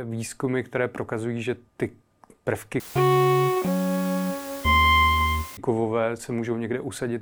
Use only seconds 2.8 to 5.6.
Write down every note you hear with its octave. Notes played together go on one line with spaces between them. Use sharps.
C#3 F#4
F#3 C#4
D#2 C6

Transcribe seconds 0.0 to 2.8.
výzkumy, které prokazují, že ty prvky